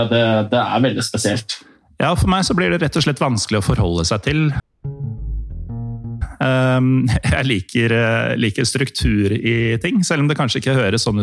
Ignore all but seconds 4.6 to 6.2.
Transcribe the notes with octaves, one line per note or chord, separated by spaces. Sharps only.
C#3
A2
G#1
E1
A#2
A#2